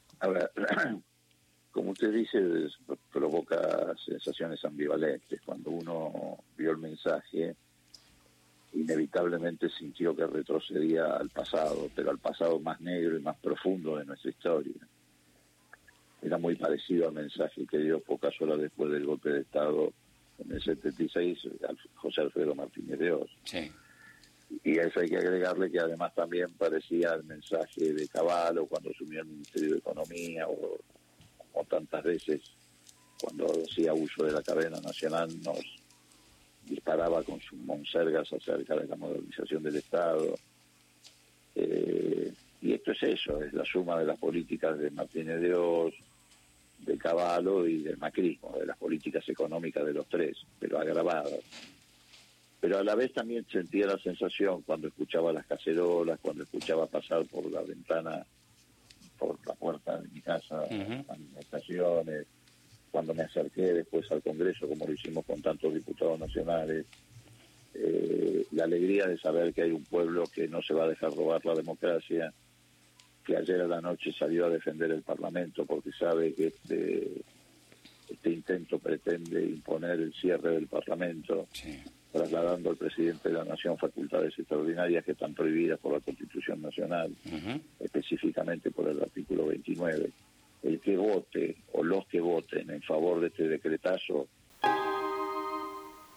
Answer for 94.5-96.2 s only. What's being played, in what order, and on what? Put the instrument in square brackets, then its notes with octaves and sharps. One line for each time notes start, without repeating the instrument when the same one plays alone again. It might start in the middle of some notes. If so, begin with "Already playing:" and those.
[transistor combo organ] D#4 C6 [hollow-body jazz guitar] G4 G#5